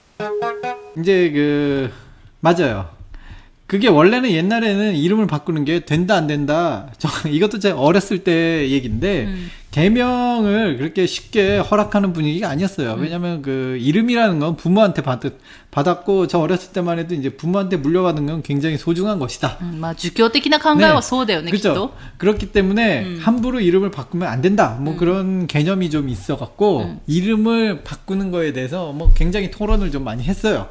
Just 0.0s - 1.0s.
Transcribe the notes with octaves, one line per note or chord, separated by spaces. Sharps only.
G#3
A#3
B3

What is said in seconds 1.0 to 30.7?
이제 그 맞아요. 그게 원래는 옛날에는 이름을 바꾸는 게 된다 안 된다. 저 이것도 제가 어렸을 때 얘기인데 음. 개명을 그렇게 쉽게 허락하는 분위기가 아니었어요. 음. 왜냐면 그 이름이라는 건 부모한테 받, 받았고 저 어렸을 때만 해도 이제 부모한테 물려받은 건 굉장히 소중한 것이다. 막 주교적인 생각은 소대요, 그렇죠. 그렇기 때문에 음. 함부로 이름을 바꾸면 안 된다. 뭐 음. 그런 개념이 좀 있어 갖고 음. 이름을 바꾸는 거에 대해서 뭐 굉장히 토론을 좀 많이 했어요.